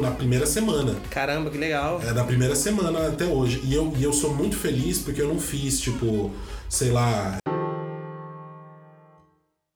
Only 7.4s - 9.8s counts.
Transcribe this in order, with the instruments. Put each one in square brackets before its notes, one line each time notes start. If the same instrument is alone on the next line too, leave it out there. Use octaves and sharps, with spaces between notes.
[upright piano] D#3 F3 G4 A4